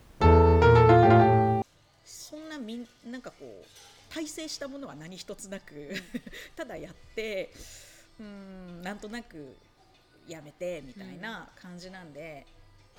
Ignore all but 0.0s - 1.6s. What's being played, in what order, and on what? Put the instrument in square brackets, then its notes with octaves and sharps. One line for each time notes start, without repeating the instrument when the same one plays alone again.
[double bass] E2 [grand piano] A4
[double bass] A#2 [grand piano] A#4
[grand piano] A4
F4
[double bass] A2 [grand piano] G4
[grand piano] F4
G4